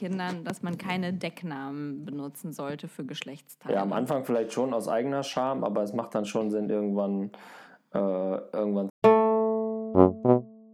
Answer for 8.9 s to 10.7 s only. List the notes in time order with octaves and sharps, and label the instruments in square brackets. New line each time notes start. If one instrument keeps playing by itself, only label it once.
[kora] A3
[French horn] F#2
B2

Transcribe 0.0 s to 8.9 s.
Kindern, dass man keine Decknamen benutzen sollte für Geschlechtsteile. Ja, am Anfang vielleicht schon aus eigener Scham, aber es macht dann schon Sinn, irgendwann äh, irgendwann